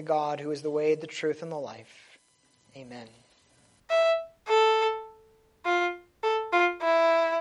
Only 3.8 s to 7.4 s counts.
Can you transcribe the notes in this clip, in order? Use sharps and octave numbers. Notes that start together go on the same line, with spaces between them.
E5
A4
F4
A4
F4
E4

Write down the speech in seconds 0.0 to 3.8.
the God who is the way, the truth, and the life. Amen.